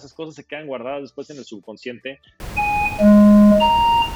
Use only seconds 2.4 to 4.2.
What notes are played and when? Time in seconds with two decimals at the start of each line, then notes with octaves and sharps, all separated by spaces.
2.57 G#5
3.00 G#3
3.60 A#5